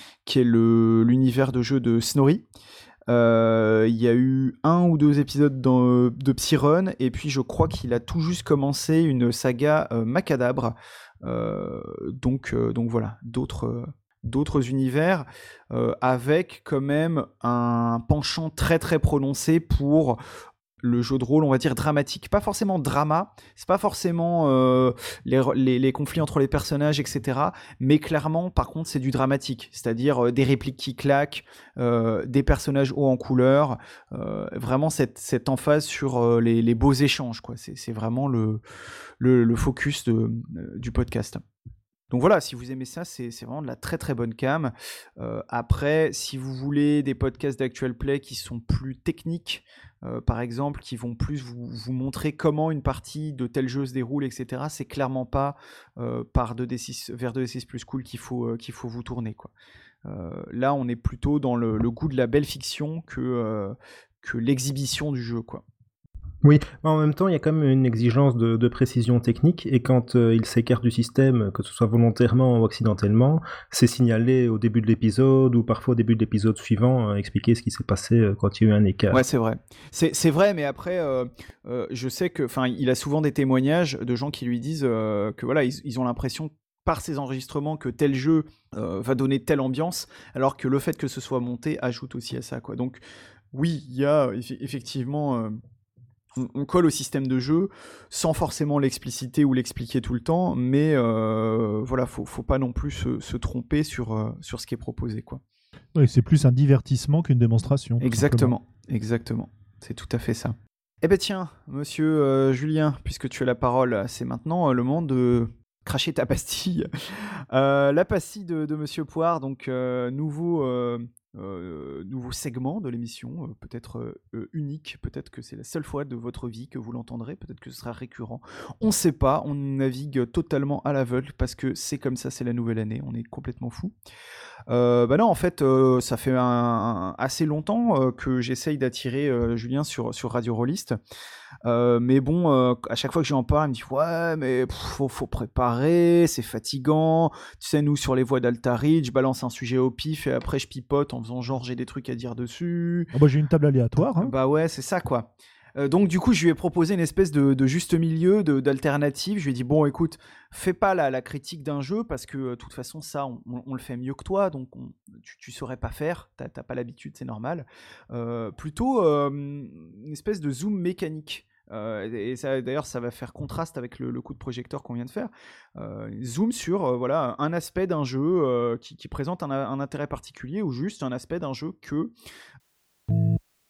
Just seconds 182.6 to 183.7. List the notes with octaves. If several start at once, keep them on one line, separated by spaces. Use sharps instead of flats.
A2 E3